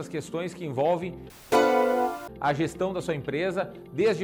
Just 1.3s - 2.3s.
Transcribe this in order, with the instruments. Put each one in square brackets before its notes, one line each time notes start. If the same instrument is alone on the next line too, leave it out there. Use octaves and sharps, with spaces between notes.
[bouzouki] B3 B4 F#5 [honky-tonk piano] D4 F4 B5 [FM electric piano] A4 [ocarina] C5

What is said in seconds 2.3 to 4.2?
a gestão da sua empresa, desde